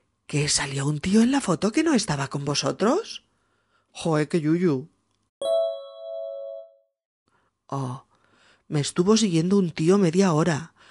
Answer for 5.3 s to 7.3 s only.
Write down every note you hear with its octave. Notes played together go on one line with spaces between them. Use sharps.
C#5 E5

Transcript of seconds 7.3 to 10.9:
O me estuvo siguiendo un tío media hora.